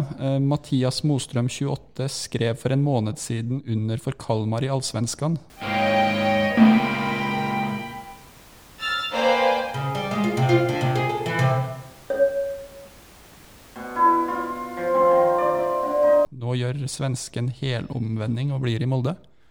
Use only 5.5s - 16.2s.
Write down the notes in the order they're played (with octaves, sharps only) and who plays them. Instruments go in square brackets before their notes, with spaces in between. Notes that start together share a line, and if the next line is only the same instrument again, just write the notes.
[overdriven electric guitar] G#2 A#3 [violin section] C#5 D#5 G5
[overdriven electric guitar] C#2 A#2 [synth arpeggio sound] A3 B3 [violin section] A#4 G5 B5
[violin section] E6 F6 A6
A#3 B4 C5 D5 G5 G#5
[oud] C#3
G3
G#3
F4
C3
F4
D3
C3
G#4
A4
E3
C3
[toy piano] C#5
[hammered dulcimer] B2
E4
F4
F3
C4
D#3
D5
E5
D3
D#4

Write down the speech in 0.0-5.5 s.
Eh, Mathias Mostrøm, 28, skrev for en måned siden under for Kalmar i Allsvenskan.